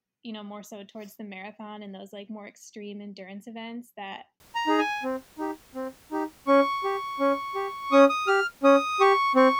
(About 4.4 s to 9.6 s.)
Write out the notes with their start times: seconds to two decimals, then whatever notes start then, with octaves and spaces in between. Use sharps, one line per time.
4.55 A#5
4.67 D#4 G#4
4.78 G#5
5.03 C4
5.38 D#4 G4
5.75 C4
6.11 D#4 G4
6.47 C#4 C#6
6.84 G4
7.20 C#4
7.55 G4
7.92 C#4 D#6
8.09 D#6
8.27 G4 F6
8.63 C#4 D#6
9.00 G4 C#6
9.35 C4 C#6